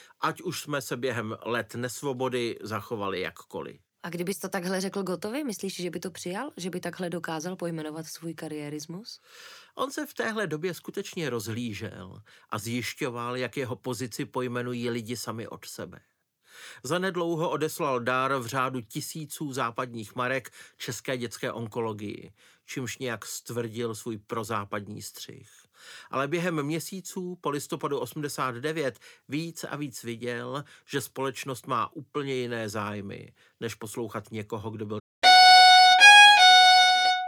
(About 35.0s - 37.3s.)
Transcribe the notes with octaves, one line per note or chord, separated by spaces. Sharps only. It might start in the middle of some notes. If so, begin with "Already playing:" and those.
F#5
G#5
F#5